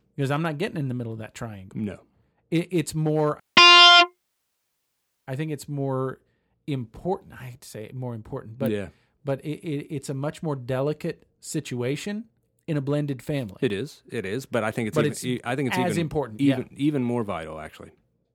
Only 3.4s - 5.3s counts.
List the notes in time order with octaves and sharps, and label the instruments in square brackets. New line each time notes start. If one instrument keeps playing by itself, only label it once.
[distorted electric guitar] F4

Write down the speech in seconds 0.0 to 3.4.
Because I'm not getting in the middle of that triangle. No, It, it's more.